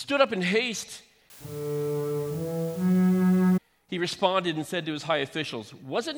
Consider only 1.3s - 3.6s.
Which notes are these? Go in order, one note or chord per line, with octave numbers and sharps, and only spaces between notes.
D3
E3
F#3